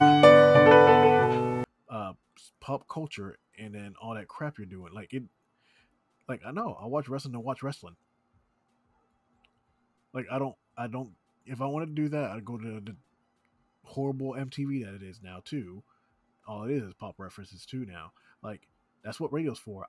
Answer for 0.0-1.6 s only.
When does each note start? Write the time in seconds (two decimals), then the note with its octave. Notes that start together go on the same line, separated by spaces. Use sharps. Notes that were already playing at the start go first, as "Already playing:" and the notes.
Already playing: D3 F#5
0.23 B3 D5
0.55 D3 D5
0.66 A4
0.71 B4
0.87 B3 A4
1.03 A4
1.19 B2